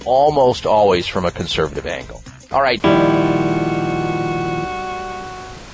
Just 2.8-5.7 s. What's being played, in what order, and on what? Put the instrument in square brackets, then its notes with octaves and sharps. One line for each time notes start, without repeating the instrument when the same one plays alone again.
[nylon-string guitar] A#2 D#3 F3 [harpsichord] G3 [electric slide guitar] E4 [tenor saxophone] F#4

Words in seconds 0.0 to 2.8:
almost always from a conservative angle. All right,